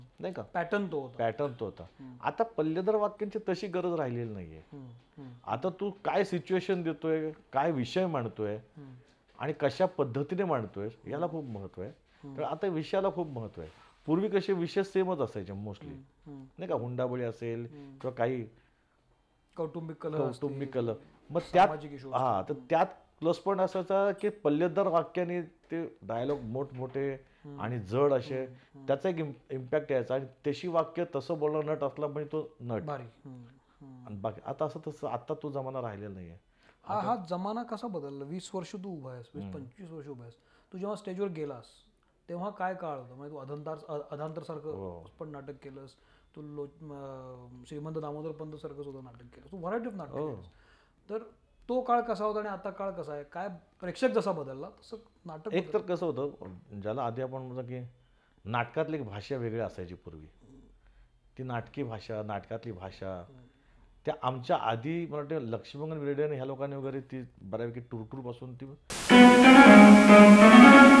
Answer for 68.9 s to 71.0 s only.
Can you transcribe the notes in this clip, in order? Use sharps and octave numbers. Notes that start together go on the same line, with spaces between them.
B3
C4
C#4
G#3
G#3
A3
B3
C#4
C#4